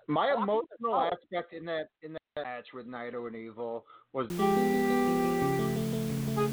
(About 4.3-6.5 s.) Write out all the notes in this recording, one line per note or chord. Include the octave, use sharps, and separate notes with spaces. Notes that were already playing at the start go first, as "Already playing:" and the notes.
Already playing: F3
G#3 G4
B3
B3
B3
F3
F3
C#3
A3
A3
A3
C#3
A3
G#4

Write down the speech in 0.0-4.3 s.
My emotional aspect in that in that match with Naito and Evil was